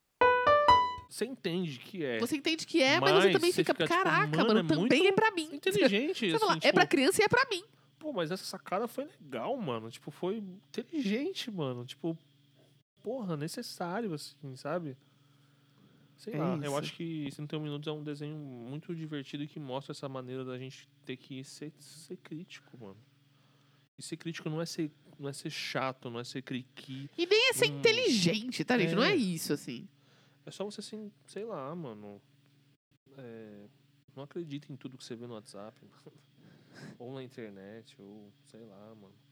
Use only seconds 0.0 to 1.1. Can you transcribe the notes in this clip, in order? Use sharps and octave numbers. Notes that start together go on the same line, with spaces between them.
B4
D5
B5